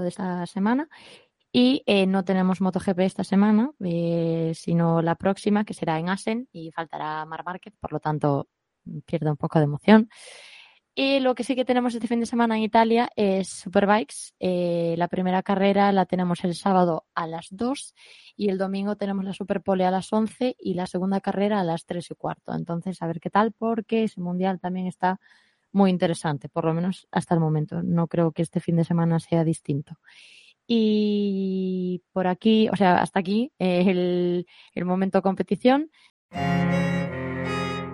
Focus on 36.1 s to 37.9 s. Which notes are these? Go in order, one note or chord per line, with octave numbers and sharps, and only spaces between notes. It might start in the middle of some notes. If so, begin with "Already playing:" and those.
F2 C#3 F3 F5
C#5
F2 C3 F3
G#4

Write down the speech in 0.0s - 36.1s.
de esta semana. Y eh, no tenemos MotoGP esta semana, eh, sino la próxima, que será en Asen, y faltará Mar Market, por lo tanto pierde un poco de emoción. Y lo que sí que tenemos este fin de semana en Italia es Superbikes. Eh, la primera carrera la tenemos el sábado a las 2 y el domingo tenemos la Superpole a las 11 y la segunda carrera a las 3 y cuarto. Entonces, a ver qué tal, porque ese mundial también está muy interesante, por lo menos hasta el momento. No creo que este fin de semana sea distinto. Y por aquí, o sea, hasta aquí el, el momento competición.